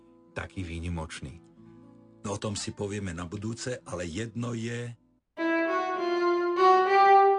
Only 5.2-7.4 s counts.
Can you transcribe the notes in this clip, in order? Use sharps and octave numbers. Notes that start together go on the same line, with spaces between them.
E4
F#4
F4
F#4
G4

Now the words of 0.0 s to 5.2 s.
taký výnimočný? No o tom si povieme na budúce, ale jedno je,